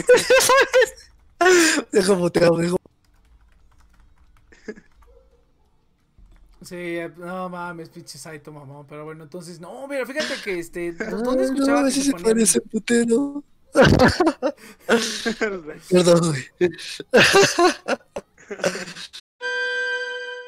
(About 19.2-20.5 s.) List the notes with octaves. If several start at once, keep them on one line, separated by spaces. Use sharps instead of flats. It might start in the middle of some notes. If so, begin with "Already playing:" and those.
B4 G6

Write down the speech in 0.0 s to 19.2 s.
Dejo muteado, dejo. Sí, no mames, pinche Saito, mamón. Pero bueno, entonces, no, mira, fíjate que este. ¿Dónde escuchaba no, que se ponían- parece putero. Perdón, güey.